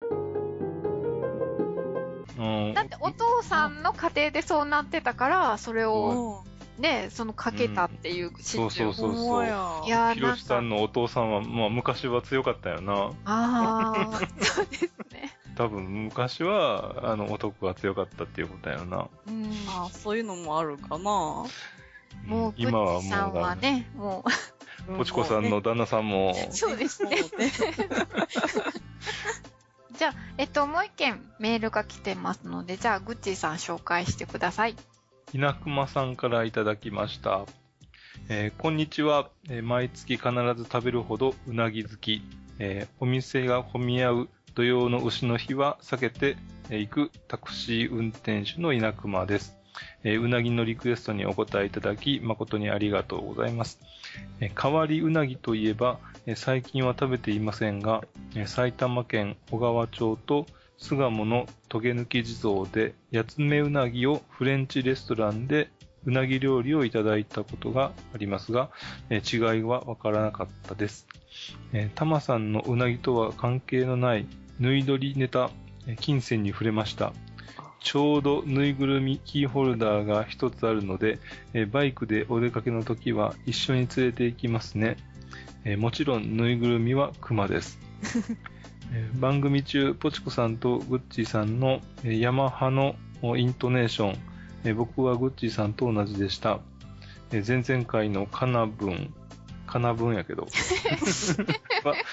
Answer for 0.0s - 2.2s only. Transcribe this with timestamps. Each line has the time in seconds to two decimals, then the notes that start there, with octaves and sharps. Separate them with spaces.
0.02 A#4
0.11 G1 G#4
0.35 G1 G#4
0.60 E3 G4
0.84 F1 G#4
1.03 A#4
1.09 F1
1.22 C5
1.34 E3
1.41 C5
1.59 F3 G#4
1.77 C5
1.84 C3
1.95 C5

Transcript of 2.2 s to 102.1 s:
うんだって、お父さんの家庭でそうなってたから、それを、うん。ね、そのかけたっていうシチュー。そうそうそうほんまやいやーひろしさんのお父さんは、まあ昔は強かったよな。ああ、そうですね。多分昔は、あの、男が強かったっていうことやよな。うん。あそういうのもあるかな。もう、うんグッチさんはね、もポチコさんの旦那さんも、う、 そうですね。じゃあ、えっと、もう一件メールが来てますので、じゃあ、グッチーさん紹介してください。稲熊さんからいただきました。えーこんにちは、えー毎月必ず食べるほどうなぎ好き。えーお店が混み合う土曜の牛の日は避けてえ行くタクシー運転手の稲熊です。えうなぎのリクエストにお答えいただき誠にありがとうございます。えー変わりうなぎといえば、え最近は食べていませんが、え埼玉県小川町と巣鴨のトゲ抜き地蔵で、やつめうなぎをフレンチレストランでうなぎ料理をいただいたことがありますが、えー違いはわからなかったです。えータマさんのうなぎとは関係のないぬいどりネタ、金銭に触れました。ちょうどぬいぐるみキーホルダーが一つあるので、えーバイクでお出かけの時は一緒に連れて行きますね。えーもちろんぬいぐるみはクマです。えー番組中、ポチコさんとグッチーさんの、えーヤマハのおイントネーション、えー僕はグッチーさんと同じでした。えー前々回のカナブン、カナブンやけど、は